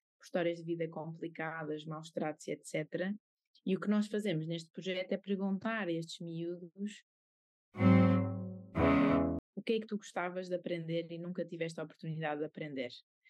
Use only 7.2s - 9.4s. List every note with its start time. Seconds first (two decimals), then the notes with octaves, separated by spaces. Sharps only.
7.77 G#2 F#3 C4
8.76 E2 C#3 E3 G#3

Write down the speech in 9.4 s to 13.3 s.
o que é que tu gostavas de aprender e nunca tiveste a oportunidade de aprender.